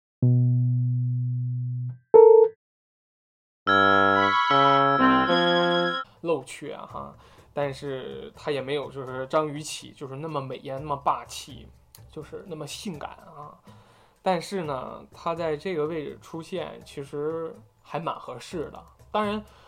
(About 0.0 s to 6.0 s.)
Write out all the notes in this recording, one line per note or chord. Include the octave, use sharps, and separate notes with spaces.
B2
A4 A#4
G2 E6 F6 G#6
B5 C#6
C#3 E6
C2 C4
F3 C4 G#6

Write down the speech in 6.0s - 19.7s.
露怯哈，但是他也没有就是张雨绮就是那么美艳那么霸气，就是那么性感啊。但是呢，他在这个位置出现，其实。还蛮合适的，当然，